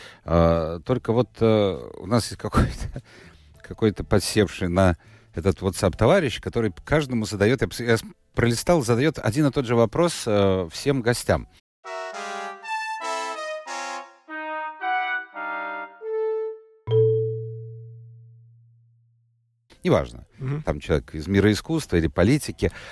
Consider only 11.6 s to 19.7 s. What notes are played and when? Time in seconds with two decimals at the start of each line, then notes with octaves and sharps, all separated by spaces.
11.84 F#4 A#4 E5
12.13 G3 G#3 G4 G#4 F5
12.64 A5
13.00 C4 E4 A4 E5 B5
13.35 D#5
13.67 C4 F4 C#5 G#5 A#5
14.29 D#4
14.81 E4 G4 F#5
15.34 G3 D4 D#4 G4 F5
16.02 A4
16.87 A#2 A4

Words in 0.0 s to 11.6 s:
Э, только вот э, у нас есть какой-то какой-то подсевший на этот WhatsApp товарищ, который каждому задает, я пролистал, задает один и тот же вопрос э, всем гостям.